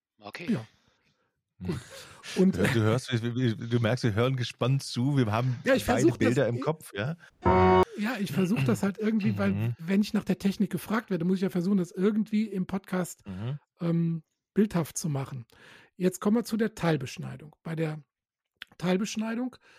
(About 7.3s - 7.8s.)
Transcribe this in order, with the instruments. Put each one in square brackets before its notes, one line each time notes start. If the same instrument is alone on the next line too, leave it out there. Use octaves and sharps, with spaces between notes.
[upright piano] F#2 [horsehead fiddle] F#4